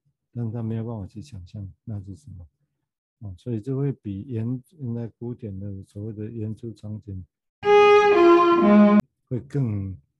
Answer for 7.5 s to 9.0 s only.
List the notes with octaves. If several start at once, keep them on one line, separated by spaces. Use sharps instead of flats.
G#4
F4
G#3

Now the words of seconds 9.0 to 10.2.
会更